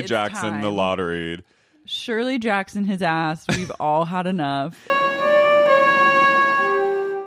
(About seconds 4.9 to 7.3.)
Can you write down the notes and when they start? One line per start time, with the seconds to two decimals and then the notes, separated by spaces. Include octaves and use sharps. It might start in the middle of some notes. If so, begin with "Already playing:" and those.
Already playing: C#5
5.22 D5
5.69 C#5
6.60 G4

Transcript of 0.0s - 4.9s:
Jackson, the time. lotteried. Shirley Jackson has asked. We've all had enough.